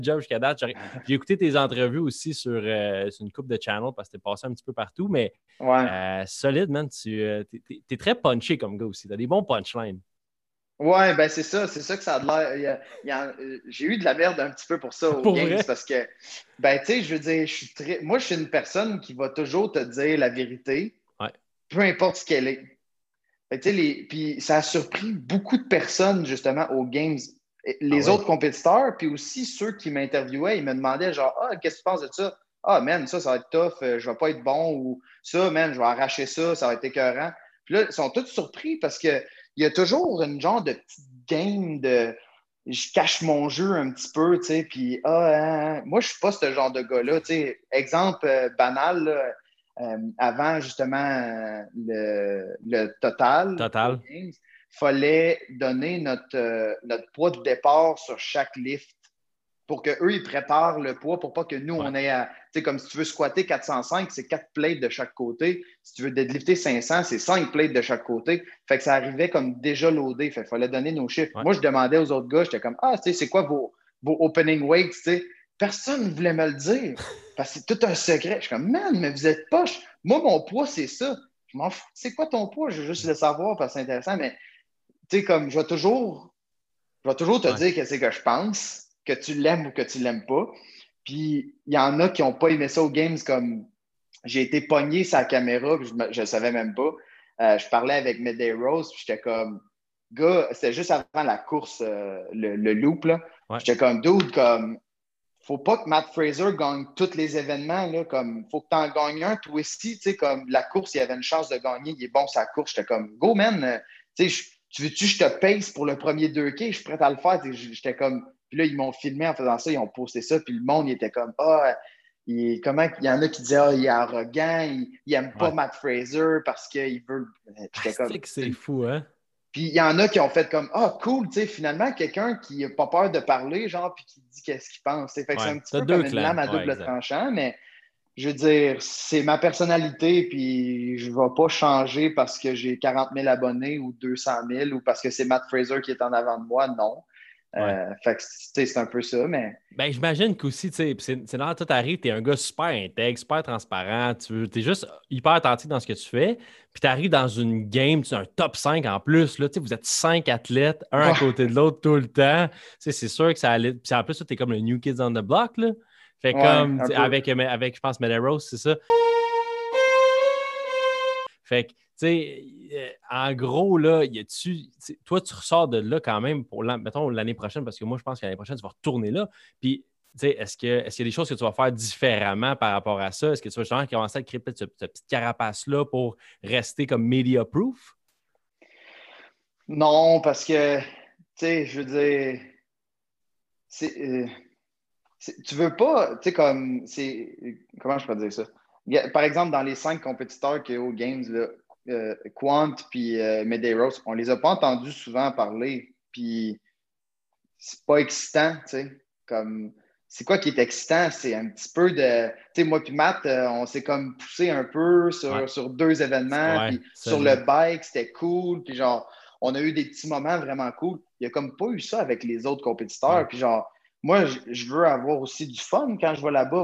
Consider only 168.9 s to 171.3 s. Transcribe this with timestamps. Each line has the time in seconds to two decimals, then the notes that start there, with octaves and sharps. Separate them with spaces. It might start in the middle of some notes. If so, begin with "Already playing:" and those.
Already playing: A#4
169.74 C5
170.20 C#5
170.67 C5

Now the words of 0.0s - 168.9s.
job jusqu'à date. J'ai écouté tes entrevues aussi sur, euh, une coupe de channel parce que tu es passé un petit peu partout. Mais solide, man. Tu es, très punché comme gars aussi. Tu as des bons punchlines. Ouais, ben c'est ça, c'est ça que ça a l'air. J'ai eu de la merde un petit peu pour ça au Games parce que, ben tu sais, je veux dire, je suis très. Moi, je suis une personne qui va toujours te dire la vérité, peu importe ce qu'elle est. Ben, les... Puis ça a surpris beaucoup de personnes, justement, aux Games. Les ah autres compétiteurs, puis aussi ceux qui m'interviewaient, ils me demandaient genre, ah, qu'est-ce que tu penses de ça? Ah, man, ça, ça va être tough, euh, je vais pas être bon, ou ça, man, je vais arracher ça, ça va être écœurant. Puis là, ils sont tous surpris parce que il y a toujours une genre de petite game de je cache mon jeu un petit peu, tu sais, puis ah, hein, moi, je suis pas ce genre de gars-là, tu sais. Exemple euh, banal, euh, avant justement le, total, total. il fallait donner notre, notre poids de départ sur chaque lift pour qu'eux, ils préparent le poids pour pas que nous, on ait à. Tu sais, comme si tu veux squatter 405, c'est 4 plates de chaque côté. Si tu veux deadlifter 500, c'est 5 plates de chaque côté. Fait que ça arrivait comme déjà loadé. Fait qu'il fallait donner nos chiffres. Moi, je demandais aux autres gars, j'étais comme Ah, tu sais, c'est quoi vos, vos opening weights, tu sais? Personne ne voulait me le dire. Parce que c'est tout un secret. Je suis comme, man, mais vous êtes poche. Moi, mon poids, c'est ça. Je m'en fous. C'est quoi ton poids? Je veux juste le savoir parce que c'est intéressant. Mais, tu sais, comme, je vais toujours, je vais toujours te dire qu'est-ce que je pense que tu l'aimes ou que tu l'aimes pas. Puis il y en a qui n'ont pas aimé ça aux games comme j'ai été pogné sa caméra, je ne savais même pas. Euh, je parlais avec Medeiros, puis j'étais comme gars, c'était juste avant la course, euh, le, loop. Là. J'étais comme dude, comme faut pas que Matt Fraser gagne tous les événements. Là, comme faut que tu en gagnes un, toi aussi, comme la course, il y avait une chance de gagner, il est bon sa course. J'étais comme Go man, euh, tu veux-tu que je te pace pour le premier 2K? Je suis prêt à le faire. J'étais comme puis là, ils m'ont filmé en faisant ça, ils ont posté ça, puis le monde, il était comme Ah, il, comment il y en a qui disaient Ah, il est arrogant, il, n'aime pas Matt Fraser parce qu'il veut. Ah. C'est fou, hein? Puis il y en a qui ont fait comme Ah, cool, tu sais, finalement, quelqu'un qui n'a pas peur de parler, genre, puis qui dit qu'est-ce qu'il pense. Fait que c'est un petit peu comme une lame à double tranchant, mais je veux dire, c'est ma personnalité, puis je ne vais pas changer parce que j'ai 40 000 abonnés ou 200 000 ou parce que c'est Matt Fraser qui est en avant de moi. Non. Euh, fait c'est un peu ça, mais. Ben, j'imagine qu'aussi, tu sais, c'est dans tout arrive, tu es un gars super intègre, super transparent, tu es juste hyper attentif dans ce que tu fais, puis tu arrives dans une game, tu es un top 5 en plus, là, tu sais, vous êtes cinq athlètes, un à côté de l'autre tout le temps. C'est sûr que ça allait. Puis en plus, tu es comme le New Kids on the Block, là. Fait comme, avec, avec, je pense, Medeiros, c'est ça.